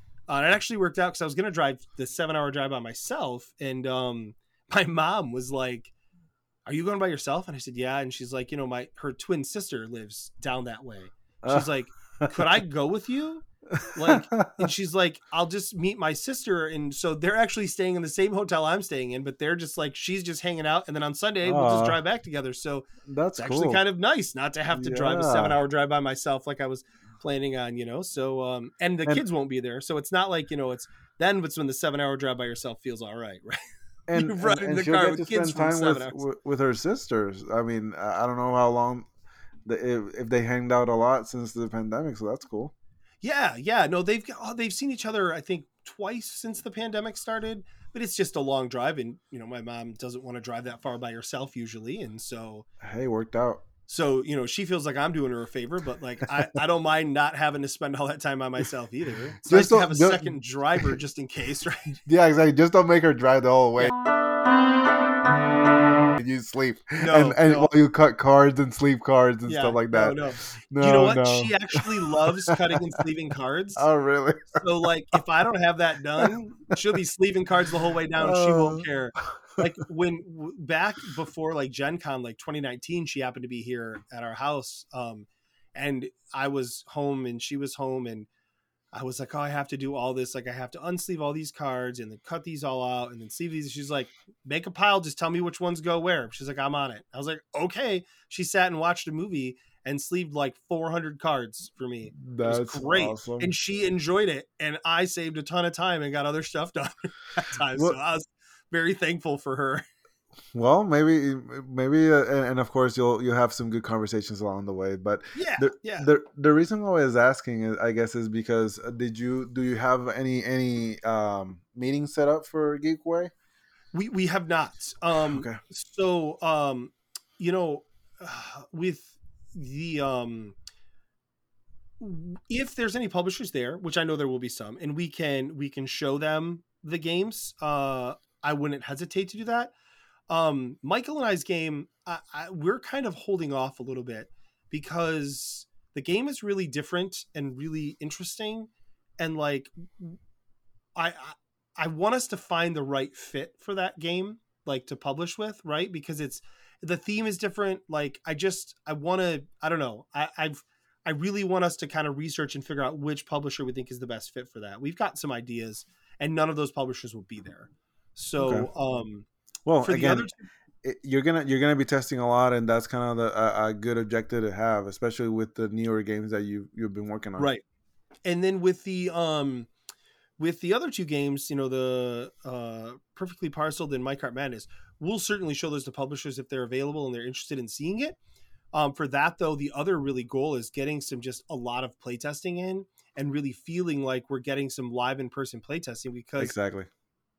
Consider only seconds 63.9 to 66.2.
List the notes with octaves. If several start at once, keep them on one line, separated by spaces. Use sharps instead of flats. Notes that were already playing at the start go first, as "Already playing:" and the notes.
Already playing: B3
D4 A4 E5
B3 C4
D4 A4 E5
D3 B3
D4 A4 E5